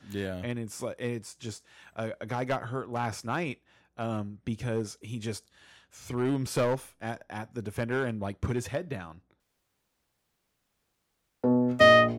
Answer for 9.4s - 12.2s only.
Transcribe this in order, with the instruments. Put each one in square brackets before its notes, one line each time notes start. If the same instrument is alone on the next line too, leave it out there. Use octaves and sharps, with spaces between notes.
[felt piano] B2
[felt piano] A#1 [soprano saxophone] D#5